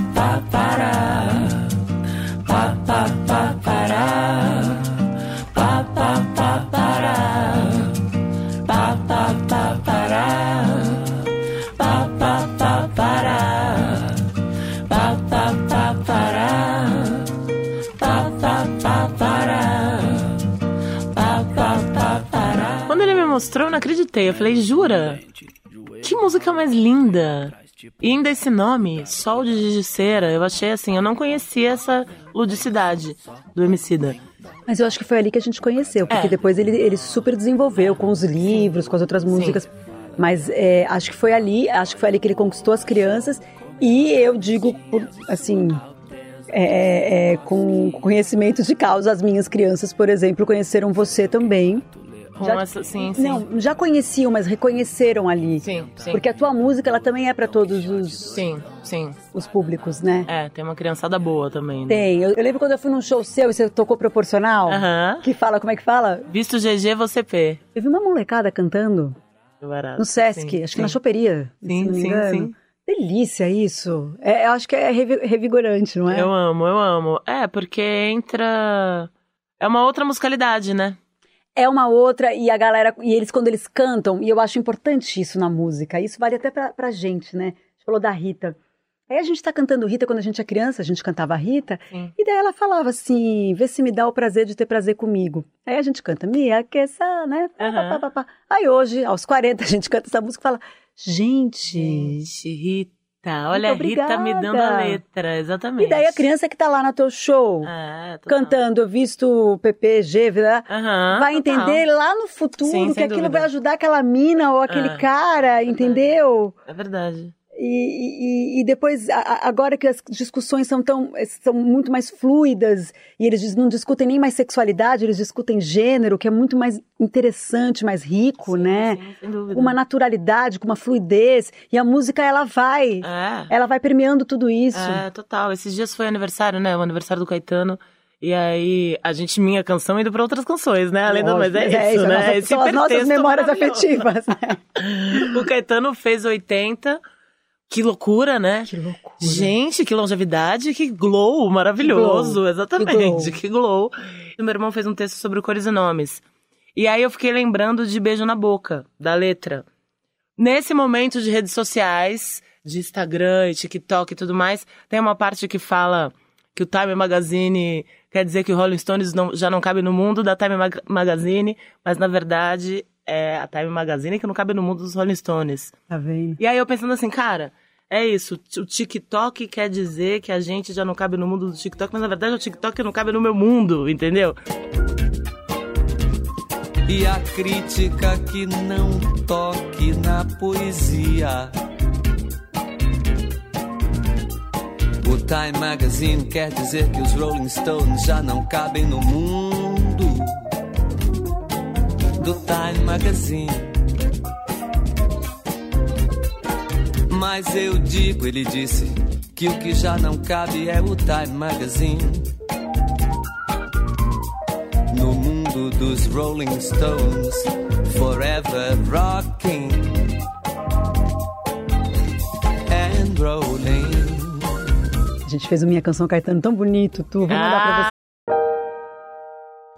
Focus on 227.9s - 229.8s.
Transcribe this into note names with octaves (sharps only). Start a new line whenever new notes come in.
A#4 D#5 G5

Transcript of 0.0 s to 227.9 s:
pá pará. Pá pá pá pará. Pá pá pá pará. Mostrou, eu não acreditei. Eu falei, jura? Que música mais linda! E ainda esse nome, Sol de Giz de Cera, eu achei assim, eu não conhecia essa ludicidade do Emicida. Mas eu acho que foi ali que a gente conheceu, porque É. depois ele, ele super desenvolveu com os livros, com as outras músicas. Mas é, acho que foi ali, acho que foi ali que ele conquistou as crianças. E eu digo, por- assim, é, é, com conhecimento de causa, as minhas crianças, por exemplo, conheceram você também. Com Já- essa, sim, sim. Não, já conheciam, mas reconheceram ali. Sim, sim. Porque a tua música, ela também é para todos os, Sim, sim. os públicos, né? É, tem uma criançada boa também. né? Tem. Eu, eu lembro quando eu fui num show seu e você tocou proporcional. Aham. Que fala, como é que fala? Visto GG, você P. Eu vi uma molecada cantando Barato. no Sesc, Sim, acho que na choperia. Sim, se não me sim, engano. sim. Delícia isso. É, eu acho que é revi- revigorante, não é? Eu amo, eu amo. É, porque entra. É uma outra musicalidade, né? É uma outra, e a galera, e eles quando eles cantam, e eu acho importante isso na música, isso vale até pra, pra gente, né? A gente falou da Rita. Aí a gente tá cantando Rita quando a gente é criança, a gente cantava Rita, Sim. e daí ela falava assim, vê se me dá o prazer de ter prazer comigo. Aí a gente canta, me aqueça, né? Pá, pá, pá. Aí hoje, aos 40, a gente canta essa música e fala, gente... Gente, Rita. Olha Muito a Rita me dando a letra, exatamente. E daí a criança que tá lá no teu show, É, total. cantando, eu visto o PPG, né? Aham, vai total. entender lá no futuro Sim, que aquilo dúvida. vai ajudar aquela mina ou aquele É, cara, entendeu? É verdade. E, e- e depois, agora que as discussões são, tão, são muito mais fluidas e eles não discutem nem mais sexualidade, eles discutem gênero, que é muito mais interessante, mais rico, né? Sim, sem dúvida. Uma naturalidade, com uma fluidez. E a música, ela vai. É. Ela vai permeando tudo isso. É, total. Esses dias foi aniversário, né? O aniversário do Caetano. E aí, a gente, minha canção indo pra outras canções, né? Além do mas Lógico, é, isso, né? nossa- Esse são as nossas memórias afetivas, né? O Caetano fez 80. Que loucura, né? Que loucura. Gente, que longevidade, que glow maravilhoso, Que glow, exatamente, que que glow. E meu irmão fez um texto sobre cores e nomes. E aí eu fiquei lembrando de Beijo na Boca, da letra. Nesse momento de redes sociais, de Instagram TikTok e tudo mais, tem uma parte que fala que o Time Magazine quer dizer que o Rolling Stones não- já não cabe no mundo da Time Mag- Magazine, mas na verdade é a Time Magazine que não cabe no mundo dos Rolling Stones. Tá vendo? E aí eu pensando assim, cara, é isso. O TikTok quer dizer que a gente já não cabe no mundo do TikTok, mas na verdade o TikTok não cabe no meu mundo, entendeu? E a crítica que não toque na poesia. O Time Magazine quer dizer que os Rolling Stones já não cabem no mundo do Time Magazine. Mas eu digo, ele disse, que o que já não cabe é o Time Magazine. No mundo dos Rolling Stones, forever rocking and rolling. A gente fez o Minha Canção Caetano tão bonito, tu. Vou mandar pra